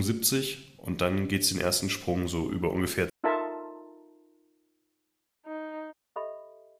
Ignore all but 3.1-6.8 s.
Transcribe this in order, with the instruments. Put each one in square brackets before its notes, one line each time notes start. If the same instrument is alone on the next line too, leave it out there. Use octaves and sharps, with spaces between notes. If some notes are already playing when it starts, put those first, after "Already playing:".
[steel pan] D#4 F4 A4 A#4 E5 A5
[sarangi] D#4
[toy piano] G4 A4 D#5 E5 B5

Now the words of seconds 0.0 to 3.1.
70 und dann geht es den ersten Sprung so über ungefähr